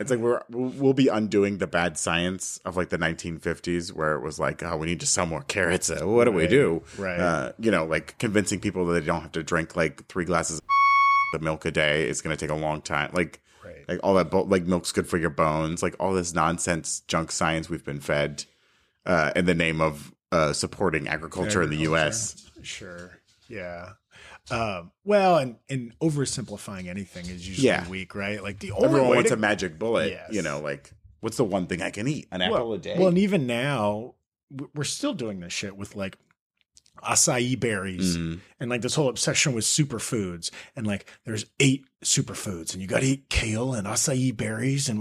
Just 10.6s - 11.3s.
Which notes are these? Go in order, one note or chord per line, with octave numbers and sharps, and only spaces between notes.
C#6